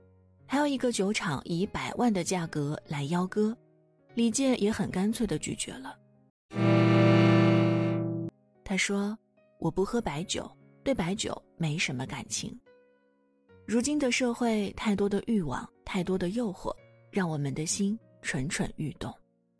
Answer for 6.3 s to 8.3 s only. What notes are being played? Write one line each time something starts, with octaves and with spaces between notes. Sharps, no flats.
A#2 E3 G3